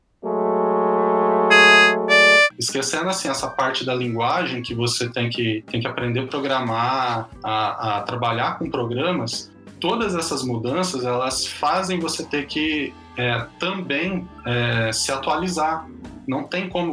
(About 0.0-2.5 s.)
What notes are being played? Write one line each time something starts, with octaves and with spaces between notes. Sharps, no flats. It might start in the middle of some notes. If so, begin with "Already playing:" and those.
F#3 G#3 A3
G#4
D5